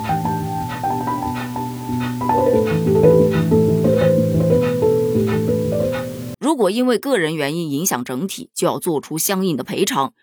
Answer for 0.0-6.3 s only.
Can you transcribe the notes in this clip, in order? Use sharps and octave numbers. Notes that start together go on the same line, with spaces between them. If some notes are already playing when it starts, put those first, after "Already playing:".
Already playing: A2 A5
E3 G5
A2 A5
E3
B2
G5
B2 A5
A5
B5
B2 A5
B2 A5
B2
B2 B5
A5
B4
C5
B4
A2 A4
E3
A2 G4
A4
E3 B4
G4
A2
E3
A2 A4
E3
A2 C5
B4
E3 C5
A2
E3
C5
B2 B4
B2 A4
A2 G4
E3 A4
A2 B4
E3
D5
B2 C5
B2